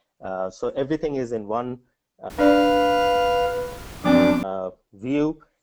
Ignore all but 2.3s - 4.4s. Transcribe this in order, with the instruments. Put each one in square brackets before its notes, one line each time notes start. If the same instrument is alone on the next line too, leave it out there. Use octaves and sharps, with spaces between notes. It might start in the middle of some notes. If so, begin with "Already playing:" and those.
[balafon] D4 D5 [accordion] B4 F5
[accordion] F#2 D4 D6 [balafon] F3 B3 C4